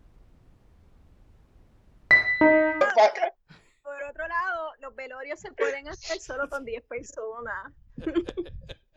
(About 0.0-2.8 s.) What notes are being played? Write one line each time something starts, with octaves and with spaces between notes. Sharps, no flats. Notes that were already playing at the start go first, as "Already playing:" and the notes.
B6
D#4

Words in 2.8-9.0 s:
Por otro lado, los velorios se pueden hacer solo con 10 personas.